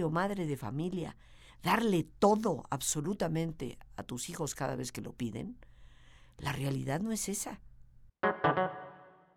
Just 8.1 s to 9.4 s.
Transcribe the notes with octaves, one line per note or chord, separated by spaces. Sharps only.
F#3 G#3
D3 E3
F#3